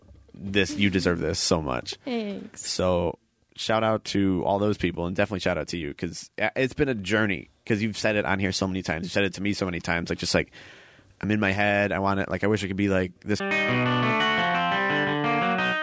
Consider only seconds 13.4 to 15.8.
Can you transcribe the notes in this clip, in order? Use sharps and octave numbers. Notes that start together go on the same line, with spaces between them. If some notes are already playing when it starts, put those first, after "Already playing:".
Already playing: G3
D#4
B2
D4
A3
F#4
F3
C4
G3
D3
D3
A#3
F#3
D#4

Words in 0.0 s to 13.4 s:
this you deserve this so much Thanks. so shout out to all those people and definitely shout out to you because it's been a journey because you've said it on here so many times you've said it to me so many times like just like i'm in my head i want it like i wish i could be like this